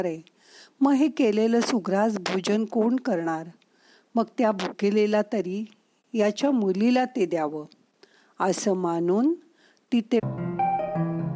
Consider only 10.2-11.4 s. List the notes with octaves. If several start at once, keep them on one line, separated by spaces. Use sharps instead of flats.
C2
F3
G5
D#5
E3
C#2